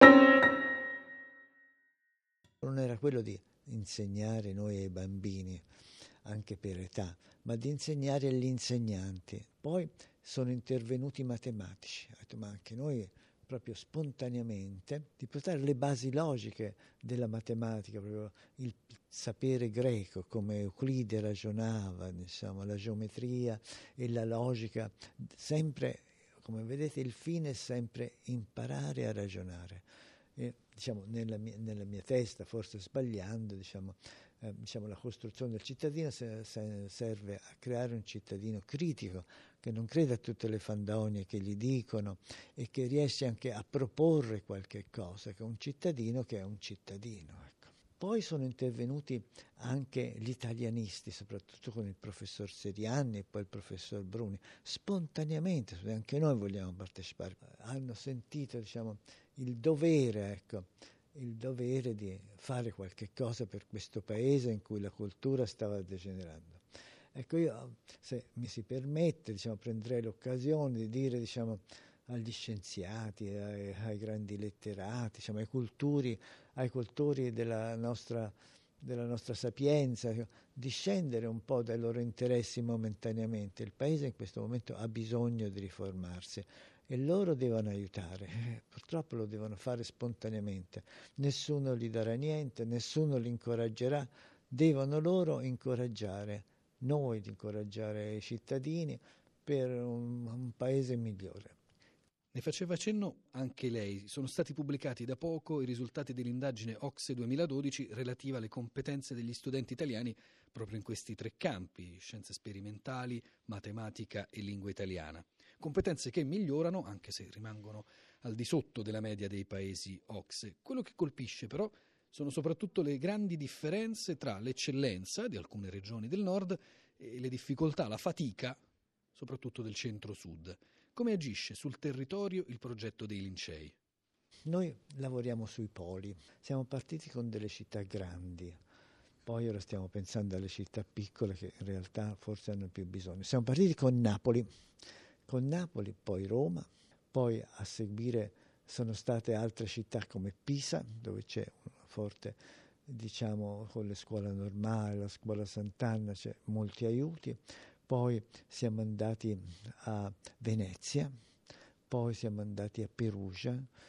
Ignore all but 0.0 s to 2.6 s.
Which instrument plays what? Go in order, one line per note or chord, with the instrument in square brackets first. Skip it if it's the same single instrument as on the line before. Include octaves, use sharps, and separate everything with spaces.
[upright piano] C4 C#4 E6 A#6
A#6